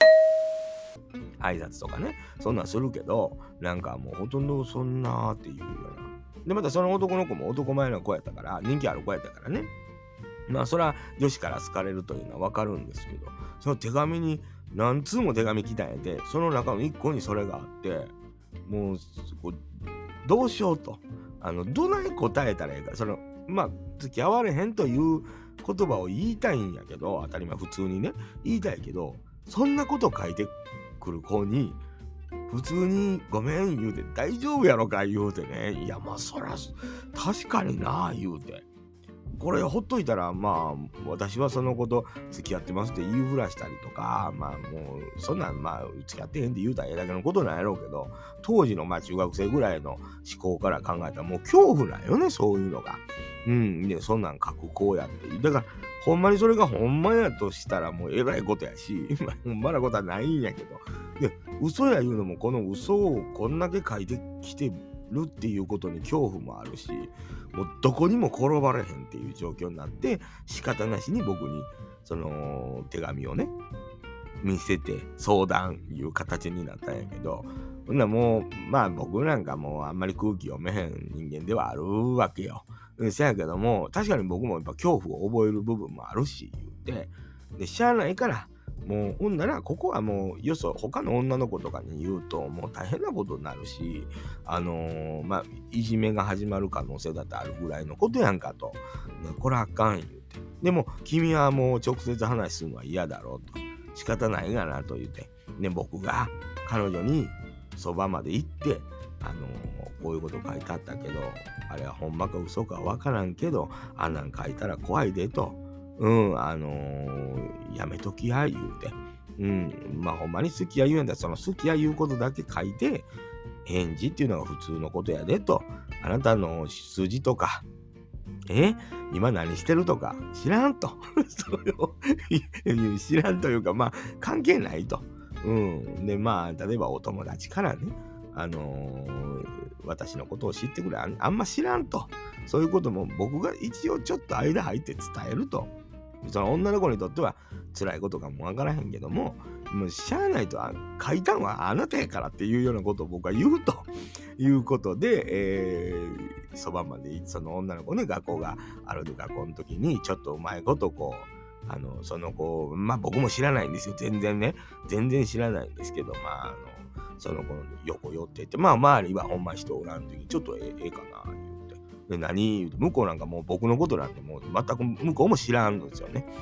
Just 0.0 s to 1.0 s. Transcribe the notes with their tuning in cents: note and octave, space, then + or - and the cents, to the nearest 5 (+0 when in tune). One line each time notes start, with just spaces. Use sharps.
D#5 +35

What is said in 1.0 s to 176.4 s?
挨拶とかね。そんなんするけど、なんかもうほとんどそんなっていうような。で、またその男の子も男前の子やったから、人気ある子やったからね。まあそれは女子から好かれるというのはわかるんですけどその手紙に 何通も手紙来たんやでその中の1個にそれがあって もうどうしようと。あのどない答えたらいいか。そのまあ付き合われへんという言葉を言いたいんやけど当たり前普通にね。言いたいけどそんなこと書いてくる子に普通にごめん言うて大丈夫やろか言うてね。いやまあそら確かにな言うて。これほっといたらまあ私はその子と付き合ってますって言いふらしたりとかまあもうそんなんまあ付き合ってへんって言うたらええだけのことなんやろうけど当時のまあ中学生ぐらいの思考から考えたらもう恐怖なんよねそういうのが。うん、でそんなん書くこうやってだからほんまにそれがほんまやとしたらもうえらいことやしほんまなことはないんやけどで嘘や言うのもこの嘘をこんだけ書いてきてるっていうことに恐怖もあるしもうどこにも転ばれへんっていう状況になって仕方なしに僕にその手紙をね見せて相談いう形になったんやけどほんなもうまあ僕なんかもうあんまり空気読めへん人間ではあるわけよ。せやけども確かに僕もやっぱ恐怖を覚える部分もあるし言うてでしゃあないからもうほんならここはもうよそ他の女の子とかに言うともう大変なことになるしあのー、まあいじめが始まる可能性だってあるぐらいのことやんかと、ね、これあかん言うて。でも君はもう直接話するのは嫌だろうと。仕方ないがなと言って、ね、僕が彼女にそばまで行ってあのー、こういうこと書いてあったけどあれはほんまか嘘かわからんけどあんなん書いたら怖いでと。うん、あのー、やめときや、言うて。うん、まあほんまに好きや言うんだその好きや言うことだけ書いて、返事っていうのが普通のことやでと。あなたの数字とか、え？今何してるとか知らんと。それを知らんというか、まあ関係ないと。うん。で、まあ、例えばお友達からね、あのー、私のことを知ってくれあんま知らんと。そういうことも僕が一応ちょっと間入って伝えると。その女の子にとっては辛いことかもわからへんけども、もうしゃあないと、あ書いたんはあなたやからっていうようなことを僕は言うということで、えー、そばまでその女の子ね、学校がある学校の時に、ちょっとうまいことこう、あの、その子、まあ僕も知らないんですよ。全然ね。全然知らないんですけど、まあ、あの、その子の横寄ってて、まあ周りはほんま人おらん時に、ちょっとええかな、で、何？向こうなんかもう僕のことなんてもう全く向こうも知らんのですよね。